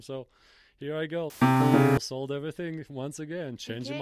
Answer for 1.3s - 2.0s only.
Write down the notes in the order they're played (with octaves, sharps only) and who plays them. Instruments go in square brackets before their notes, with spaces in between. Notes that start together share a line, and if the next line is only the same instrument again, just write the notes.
[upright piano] C3
D3
C#3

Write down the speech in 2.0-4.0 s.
Sold everything once again, changing Okay.